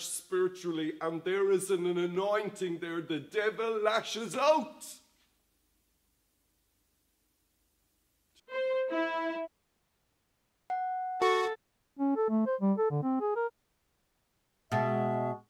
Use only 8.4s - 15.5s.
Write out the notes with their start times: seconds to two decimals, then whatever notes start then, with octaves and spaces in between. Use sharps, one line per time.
8.52 C5
8.91 E4
10.70 F#5
11.22 F#4 A4 C#6
11.99 C#4
12.16 A4
12.29 A3
12.46 C5
12.61 G3
12.78 A4
12.91 D3
13.03 C4
13.21 G#4
13.36 A#4
14.72 B2 G#3 E5